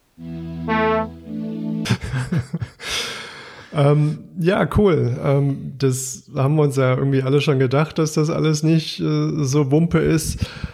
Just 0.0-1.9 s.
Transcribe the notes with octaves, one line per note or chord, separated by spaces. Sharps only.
E2 E3 B3 E4
A3
E3 A3 D4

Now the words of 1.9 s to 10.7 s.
Ähm, ja, cool. Ähm, das haben wir uns ja irgendwie alle schon gedacht, dass das alles nicht äh, so Wumpe ist.